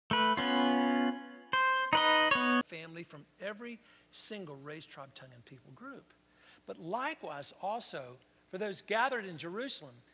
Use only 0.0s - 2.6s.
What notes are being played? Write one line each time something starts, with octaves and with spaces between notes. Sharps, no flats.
A3 B4
B3 C#4 F4
C5
D#4 B4 D#5
B3 C#5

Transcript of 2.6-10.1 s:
family from every single race, tribe, tongue, and people group. But likewise, also, for those gathered in Jerusalem,